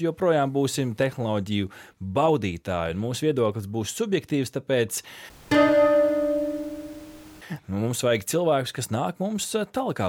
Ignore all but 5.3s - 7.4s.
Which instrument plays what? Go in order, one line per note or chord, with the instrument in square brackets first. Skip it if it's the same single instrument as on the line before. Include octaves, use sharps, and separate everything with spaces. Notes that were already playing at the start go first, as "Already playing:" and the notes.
[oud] D4 D#4